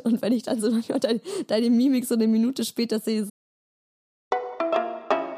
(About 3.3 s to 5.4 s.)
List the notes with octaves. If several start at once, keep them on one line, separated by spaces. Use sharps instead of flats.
B4 F#5
E4
A#3 F4 E5
F3 C#4 E4